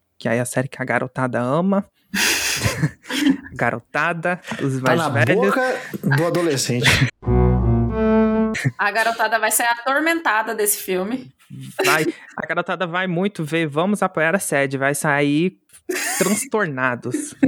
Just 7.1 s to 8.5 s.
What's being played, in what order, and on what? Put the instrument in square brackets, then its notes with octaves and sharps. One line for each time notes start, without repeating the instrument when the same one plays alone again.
[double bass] B1 B2
A#2
A3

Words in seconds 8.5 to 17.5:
A garotada vai ser atormentada desse filme. Vai, a garotada vai muito ver, vamos apoiar a sede, vai sair transtornados.